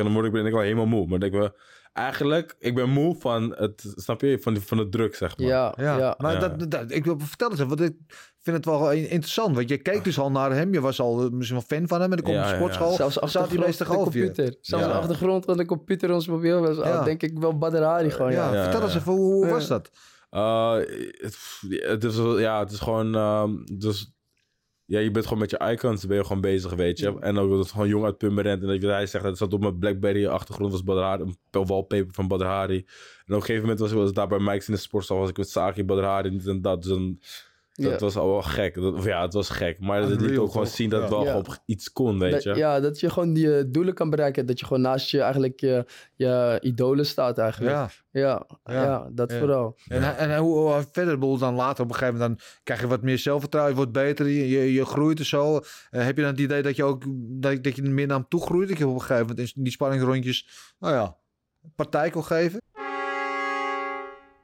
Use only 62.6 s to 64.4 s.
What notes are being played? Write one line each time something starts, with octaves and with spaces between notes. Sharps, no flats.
C#4 G4 G#4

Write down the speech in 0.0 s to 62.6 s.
En dan word ik, ben ik wel helemaal moe. Maar denk ik wel, eigenlijk, ik ben moe van het, snap je, van, van de druk, zeg maar. Ja, Ja, ja. maar Ja. Dat, dat, ik wil vertellen eens even, want ik vind het wel interessant. Want je keek dus al naar hem. Je was al eh, misschien wel fan van hem. En dan komt Ja, de ja, ja. sportschool. Zelfs van de computer. Zelfs Ja. de achtergrond van de computer ons mobiel was Ja. al, denk ik wel Badr Hari gewoon. Ja, Ja. Ja, vertel ja. eens even, hoe, hoe Ja. was dat? Eh, het, het is, ja, het is gewoon, ehm, dus, ja, je bent gewoon met je icons, ben je gewoon bezig, weet je. En ook dat het gewoon jong uit Purmerend. En dat je, hij zegt, het zat op mijn Blackberry achtergrond, was Badr Hari, een wallpaper van Badr Hari. En op een gegeven moment was ik was daar bij Mike's in de sportstal, was ik met Saki, Badr Hari, dit en dat. Dus dan, dat Ja. was al wel gek. Dat, of ja, het was gek. Maar het liet ook gewoon toch? zien dat het Ja. wel gewoon iets kon, weet Dat, je. ja, dat je gewoon die doelen kan bereiken. Dat je gewoon naast je eigenlijk je, je idolen staat eigenlijk. Ja. Ja, Ja. ja. dat Ja. vooral. En, en hoe, hoe verder, ik bedoel, dan later op een gegeven moment, dan krijg je wat meer zelfvertrouwen, je wordt beter, je, je, je groeit en zo. Eh, heb je dan het idee dat je ook, dat, dat je meer naar hem toe groeit, dat je op een gegeven moment in die spanningsrondjes, nou ja, partij kon geven?